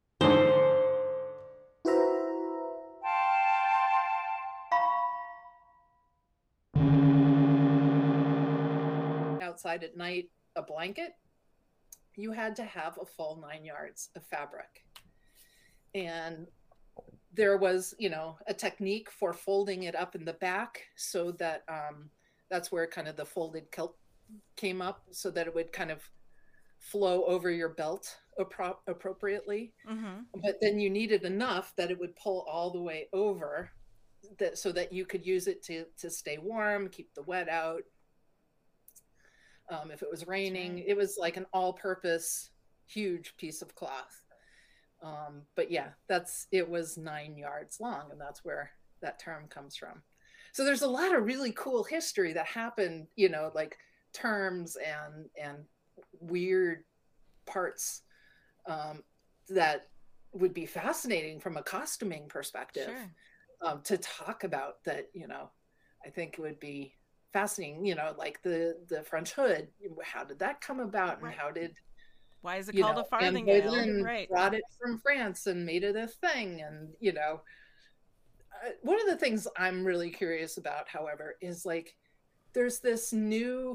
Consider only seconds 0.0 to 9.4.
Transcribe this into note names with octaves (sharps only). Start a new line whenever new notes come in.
G#2 D3 C5
E4 F#4 B4 C5 E5 A#5
F5 G5 A5 C6
F5 A#5 B5 C#6
D3 D#3 C#4